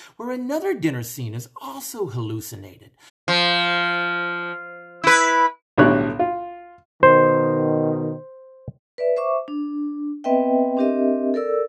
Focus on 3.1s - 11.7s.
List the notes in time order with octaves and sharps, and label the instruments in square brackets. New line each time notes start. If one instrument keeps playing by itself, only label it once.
[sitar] F3
E4 B4
[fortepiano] B1 A2 D3 G3 C#5 F#6
F4
[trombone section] B2 D#3 [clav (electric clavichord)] C5
[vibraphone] B4 D5 E5
C5 E5 C#6 D6
D4
B3 C4 B4 D#5 E5 G5
C4 D4 G4 A#4 D#5 E5
A4 A#4 D5 E6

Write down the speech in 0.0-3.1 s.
where another dinner scene is also hallucinated,